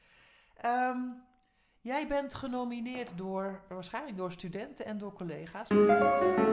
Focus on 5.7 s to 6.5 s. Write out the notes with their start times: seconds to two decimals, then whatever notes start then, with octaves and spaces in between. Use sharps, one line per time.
5.71 G#3
5.89 F5
6.01 C#5
6.21 F#4
6.38 A3